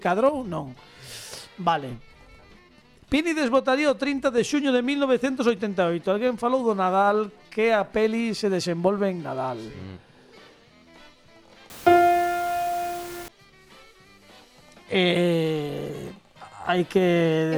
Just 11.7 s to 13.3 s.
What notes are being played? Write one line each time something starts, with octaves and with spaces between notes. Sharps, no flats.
F4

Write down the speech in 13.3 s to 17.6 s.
Eh, hai que